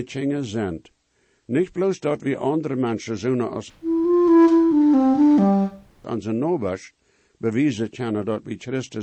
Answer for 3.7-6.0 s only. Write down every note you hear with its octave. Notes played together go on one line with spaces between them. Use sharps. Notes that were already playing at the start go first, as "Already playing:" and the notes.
E4
F4
E4
E4
D4
C4
D4
G3